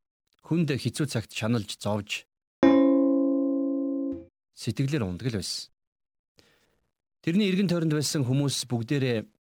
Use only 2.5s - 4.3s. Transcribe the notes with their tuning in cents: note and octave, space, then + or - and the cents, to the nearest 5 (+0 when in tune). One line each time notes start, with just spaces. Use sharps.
C#4 -10 E4 +20 C5 +0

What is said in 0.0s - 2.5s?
хүнд хизүү цагт шаналж зовж